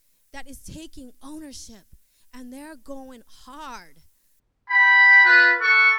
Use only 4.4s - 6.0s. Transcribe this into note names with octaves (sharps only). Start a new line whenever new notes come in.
G5 B5
F4 B4
A4 F#5 C#6